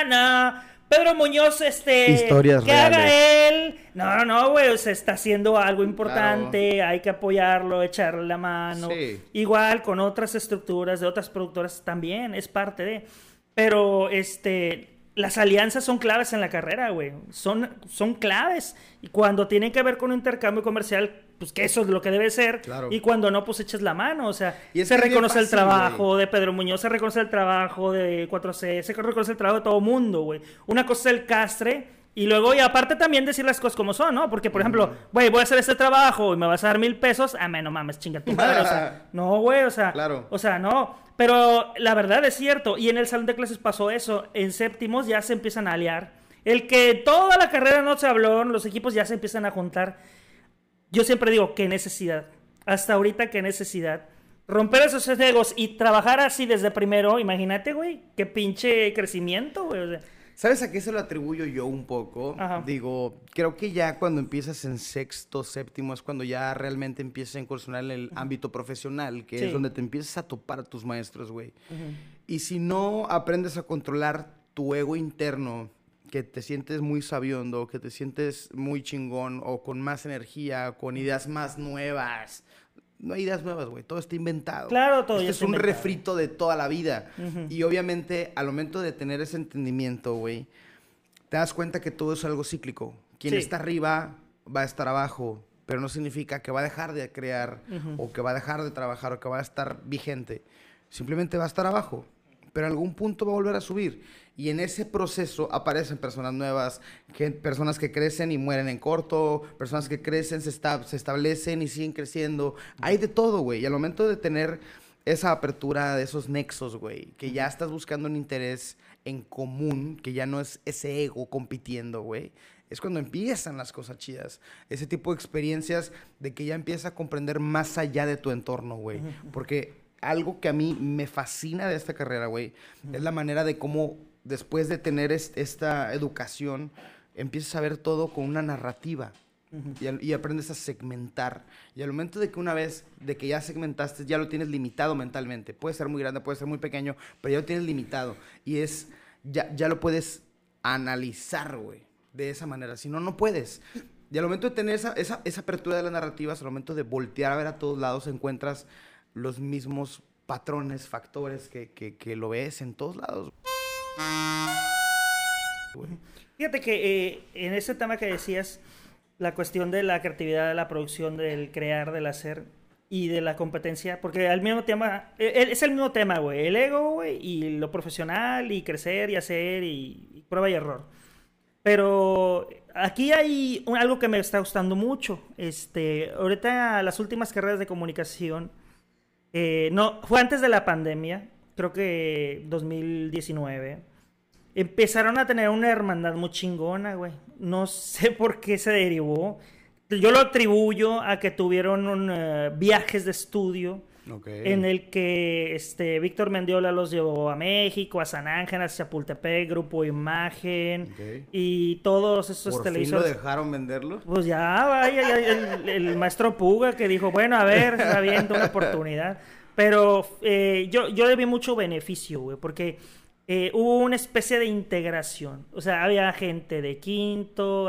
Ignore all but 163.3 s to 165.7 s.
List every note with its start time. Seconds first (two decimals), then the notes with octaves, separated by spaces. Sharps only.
163.46 C5
163.99 D#3
164.47 F#5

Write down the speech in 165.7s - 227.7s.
güey. Fíjate que eh, en ese tema que decías, la cuestión de la creatividad, de la producción, del crear, del hacer y de la competencia, porque al mismo tema, eh, es el mismo tema, güey, el ego, güey, y lo profesional, y crecer, y hacer, y, prueba y error. Pero aquí hay algo que me está gustando mucho. Este, ahorita las últimas carreras de comunicación, eh, no, fue antes de la pandemia, creo que 2019. Empezaron a tener una hermandad muy chingona, güey. No sé por qué se derivó. Yo lo atribuyo a que tuvieron un, eh, viajes de estudio Ok. en el que este Víctor Mendiola los llevó a México, a San Ángel, a Chapultepec, Grupo Imagen Ok. y todos esos ¿Por fin lo televisores. dejaron venderlo? Pues ya, vaya, ya, el, el maestro Puga que dijo, bueno, a ver, está bien, una oportunidad. Pero eh, yo, yo le vi mucho beneficio, güey, porque eh, hubo una especie de integración. O sea, había gente de quinto,